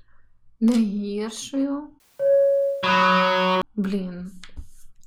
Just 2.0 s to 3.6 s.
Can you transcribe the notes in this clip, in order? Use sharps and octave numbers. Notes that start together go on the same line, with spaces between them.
C#5
F#3 B5 D#6 F#6